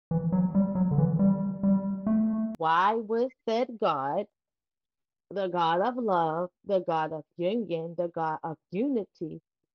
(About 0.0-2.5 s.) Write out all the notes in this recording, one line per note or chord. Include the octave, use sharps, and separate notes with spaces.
E3
F#3
G3
F#3
D3
E3
G3
G3
A3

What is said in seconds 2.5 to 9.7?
Why was said God, the God of love, the God of union, the God of unity,